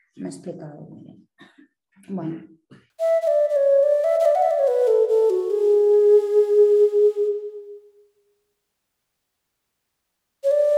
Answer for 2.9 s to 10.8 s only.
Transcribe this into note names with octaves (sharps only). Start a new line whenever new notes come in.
E5
E5
D5
D5
C#5
D5
E5
E5
D5
F#5
E5
D5
C#5
B4
A4
A4
F#4
G#4
C#5
D5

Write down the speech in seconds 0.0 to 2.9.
me he explicado muy bien. Bueno,